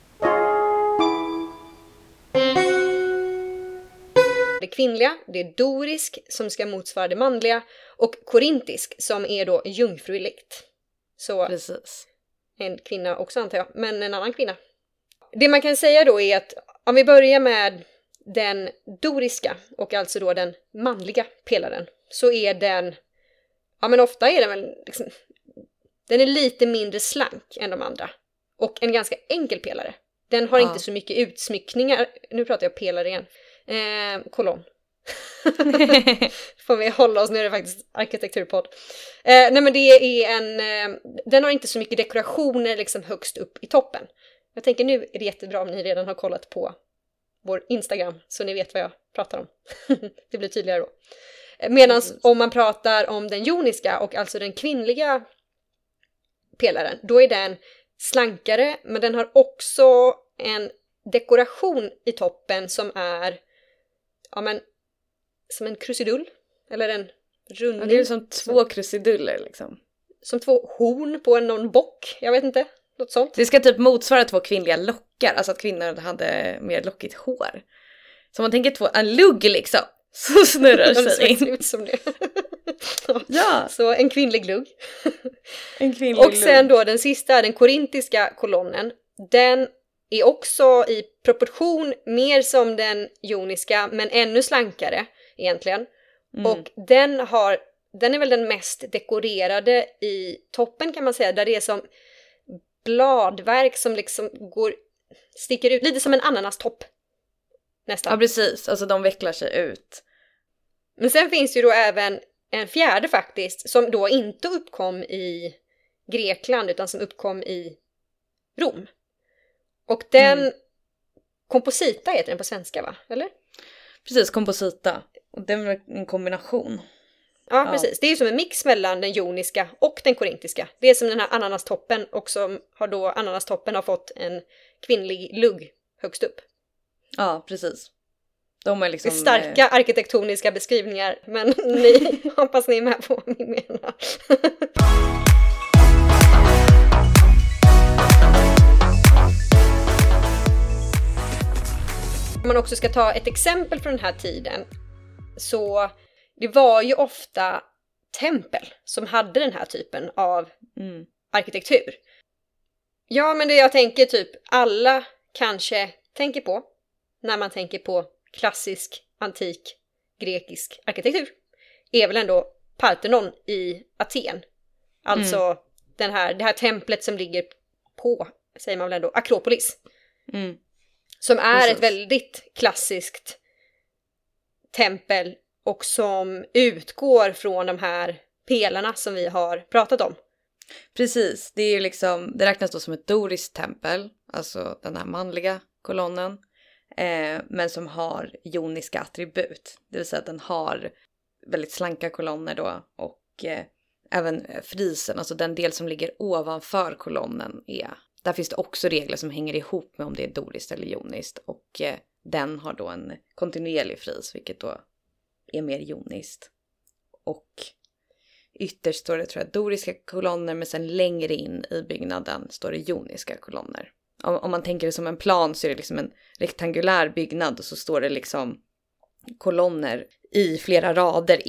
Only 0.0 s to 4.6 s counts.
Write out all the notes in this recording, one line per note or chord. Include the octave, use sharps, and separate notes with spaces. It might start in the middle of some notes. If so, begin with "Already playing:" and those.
F4 G#4 C#5 D#5
E4 D6
C4
F#4
B4